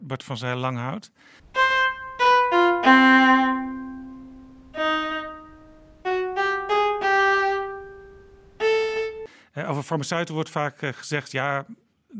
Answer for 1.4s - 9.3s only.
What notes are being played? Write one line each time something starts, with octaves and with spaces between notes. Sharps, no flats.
C5
B4
F4
C4
D#4
F#4
G4
G#4
G4
A4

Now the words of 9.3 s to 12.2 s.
over farmaceuten wordt vaak gezegd, ja,